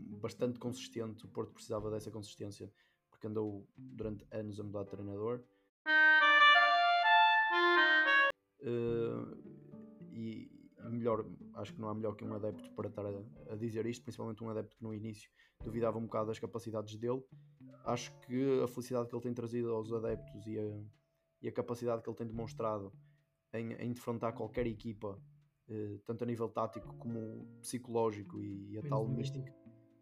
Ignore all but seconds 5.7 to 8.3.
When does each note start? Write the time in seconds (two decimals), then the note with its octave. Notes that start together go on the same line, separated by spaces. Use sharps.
5.87 D#4
6.21 D5
6.39 D5
6.55 F5
7.04 A5
7.52 F4
7.77 D#4
8.06 C#5